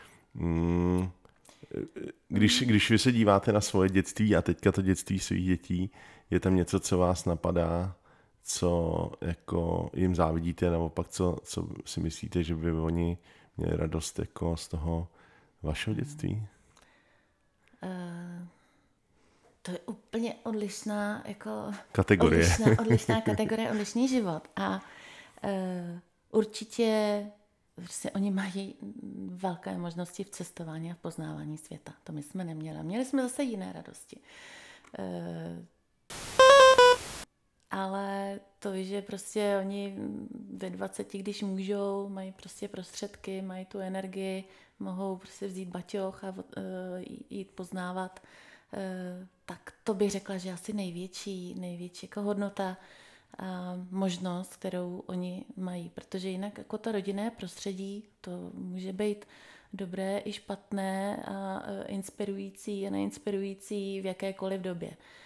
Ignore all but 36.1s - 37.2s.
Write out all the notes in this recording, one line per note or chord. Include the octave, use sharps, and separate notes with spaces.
C5
C#5
C5
B4